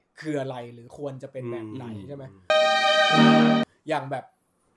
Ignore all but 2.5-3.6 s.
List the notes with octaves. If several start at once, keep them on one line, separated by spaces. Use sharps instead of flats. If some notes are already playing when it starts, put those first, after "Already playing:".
Already playing: D#5 G5
D#3 G3 A#3 C#4